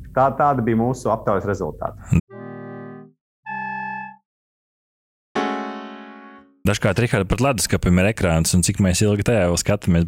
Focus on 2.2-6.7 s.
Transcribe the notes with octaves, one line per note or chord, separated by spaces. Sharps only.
A#2 D#3 G#3 B3 G4
C3 G3 G#5 A5
G#3 A3 C#4 F#4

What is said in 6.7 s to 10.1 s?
Dažkārt, Rihards, pat leduskapim ir ekrāns, un cik mēs ilgi tajā vēl skatāmies.